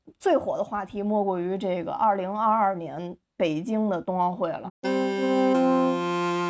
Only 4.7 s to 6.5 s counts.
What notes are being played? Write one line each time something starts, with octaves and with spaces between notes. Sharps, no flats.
G3 C4
C4
F3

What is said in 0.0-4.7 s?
最火的话题莫过于这个二零二二年北京的冬奥会了。